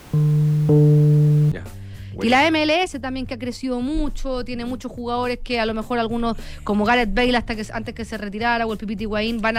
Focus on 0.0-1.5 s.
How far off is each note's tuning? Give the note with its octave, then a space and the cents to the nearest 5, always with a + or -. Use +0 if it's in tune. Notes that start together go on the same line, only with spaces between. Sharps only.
D3 +40
D3 +25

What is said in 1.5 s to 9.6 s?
Ya. Y la MLS también que ha crecido mucho, tiene muchos jugadores que a lo mejor algunos, como Gareth Bale hasta que antes que se retirara, o el Pipiti Higuaín, van